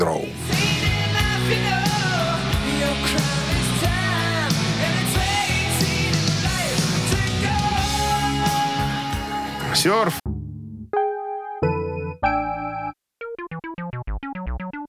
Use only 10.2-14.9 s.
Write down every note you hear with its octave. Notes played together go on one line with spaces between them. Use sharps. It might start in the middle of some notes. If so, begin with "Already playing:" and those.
D2 G#2
G#4 G5
F2 D3 E3 A4 B4 D#7
A1 D4 G5 G#5 E6 D7
A#4
F4
E3
E4
F3
B2
G#1
C#4
F#3
B1
F#3
D4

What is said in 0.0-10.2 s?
Row. Серф,